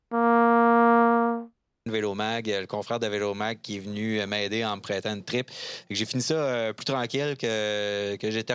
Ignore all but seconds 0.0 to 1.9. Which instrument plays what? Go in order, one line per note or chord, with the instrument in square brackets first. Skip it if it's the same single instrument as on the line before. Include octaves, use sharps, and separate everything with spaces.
[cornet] A#3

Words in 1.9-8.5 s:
de Vélomag, euh, le confrère de Vélomag, qui est venu euh, m'aider en me prêtant une trip. J'ai fini ça euh, plus tranquille que, que j'étais